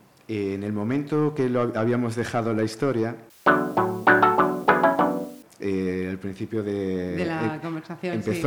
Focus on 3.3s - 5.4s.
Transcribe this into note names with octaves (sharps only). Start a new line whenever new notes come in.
E2 D3 F#3
A2 F#3
A2 F#3 D4 F#4
F#4 A4
E2 D3 F#3
E2 D3 F#3 G#4 B4
C#4 E4
F#2 E3 B3 D4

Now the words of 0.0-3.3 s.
Eh, en el momento que lo habíamos dejado la historia,